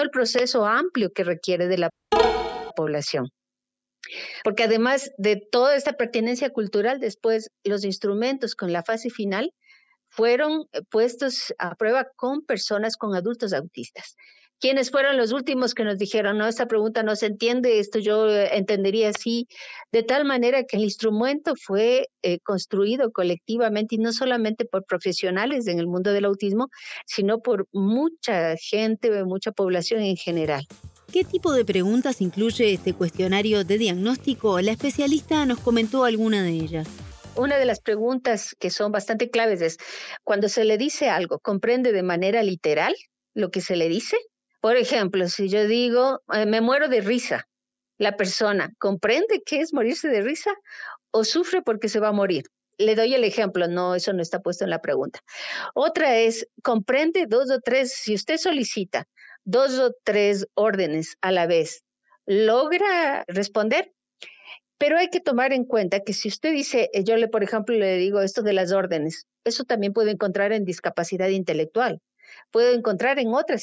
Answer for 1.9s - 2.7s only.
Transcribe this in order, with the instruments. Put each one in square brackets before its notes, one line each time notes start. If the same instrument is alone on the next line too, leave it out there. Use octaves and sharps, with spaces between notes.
[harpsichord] G#4
E4
A#4
F#5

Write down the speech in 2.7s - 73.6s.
población? Porque además de toda esta pertenencia cultural, después los instrumentos con la fase final fueron eh, puestos a prueba con personas con adultos autistas. ¿Quiénes fueron los últimos que nos dijeron, no, esta pregunta no se entiende, esto yo eh, entendería así, de tal manera que el instrumento fue eh, construido colectivamente y no solamente por profesionales en el mundo del autismo, sino por mucha gente, mucha población en general. ¿Qué tipo de preguntas incluye este cuestionario de diagnóstico? La especialista nos comentó alguna de ellas una de las preguntas que son bastante claves es, cuando se le dice algo, ¿comprende de manera literal lo que se le dice? Por ejemplo, si yo digo, eh, me muero de risa, la persona comprende qué es morirse de risa o sufre porque se va a morir. Le doy el ejemplo, no, eso no está puesto en la pregunta. Otra es, comprende dos o tres, si usted solicita dos o tres órdenes a la vez, ¿logra responder? Pero hay que tomar en cuenta que si usted dice, eh, yo le, por ejemplo, le digo esto de las órdenes, eso también puede encontrar en discapacidad intelectual, puede encontrar en otras